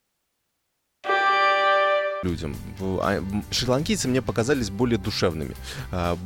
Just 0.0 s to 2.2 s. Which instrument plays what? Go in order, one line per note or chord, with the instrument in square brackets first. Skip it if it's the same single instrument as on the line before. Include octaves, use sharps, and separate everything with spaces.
[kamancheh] G4 [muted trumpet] D5